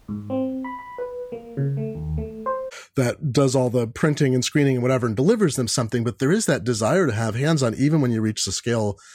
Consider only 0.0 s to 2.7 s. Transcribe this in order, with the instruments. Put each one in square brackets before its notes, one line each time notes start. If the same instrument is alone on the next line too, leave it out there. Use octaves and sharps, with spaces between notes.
[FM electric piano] G#2
C4
B5
B5
B4
A#3
C#3
A3
D#2
A3
C5